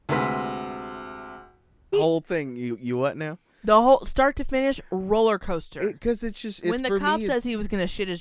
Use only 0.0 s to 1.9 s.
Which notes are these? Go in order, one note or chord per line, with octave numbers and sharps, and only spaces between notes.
D2 C3 G#3 B4 C6 B6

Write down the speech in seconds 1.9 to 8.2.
that whole thing. You you what now? The whole start to finish roller coaster. Because it's just it's when the for cop me, says he was gonna shit his